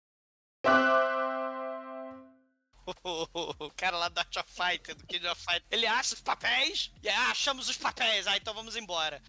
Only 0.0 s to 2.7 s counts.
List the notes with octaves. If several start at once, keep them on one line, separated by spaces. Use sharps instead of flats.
C4 C5 E5 D6 F#6